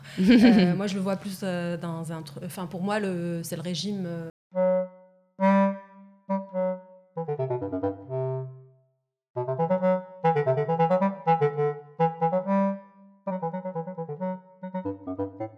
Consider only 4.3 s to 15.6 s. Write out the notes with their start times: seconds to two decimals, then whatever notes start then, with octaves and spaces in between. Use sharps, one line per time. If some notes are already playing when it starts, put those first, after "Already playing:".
4.54 F#3
5.41 G3
6.29 G3
6.52 F#3
7.16 E3
7.28 D3
7.39 C3
7.50 B2
7.61 G2
7.72 F#2
7.83 G2
8.05 C3
9.36 B2
9.48 C3
9.59 E3
9.70 F#3
9.81 F#3
10.24 E3
10.35 D3
10.46 C3
10.57 D3
10.68 E3
10.79 E3
10.90 F#3
11.01 G3
11.27 E3
11.41 D3
11.56 D3
11.99 E3
12.21 E3
12.32 F#3
12.44 G3
13.27 G3
13.31 F#3
13.42 E3
13.53 F#3
13.64 F#3
13.75 E3
13.86 F#3
13.97 E3
14.08 D3
14.19 F#3
14.62 F#3
14.74 F#3
14.85 G2
15.07 F#2
15.18 G2
15.39 A2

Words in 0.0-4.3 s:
euh, moi, je le vois plus dans un. Enfin, pour moi, c'est le régime.